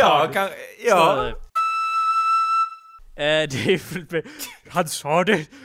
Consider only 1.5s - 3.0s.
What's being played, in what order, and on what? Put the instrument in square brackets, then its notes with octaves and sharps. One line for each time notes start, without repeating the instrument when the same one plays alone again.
[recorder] E6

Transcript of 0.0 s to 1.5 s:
Ja, kan... Ja. Snarare.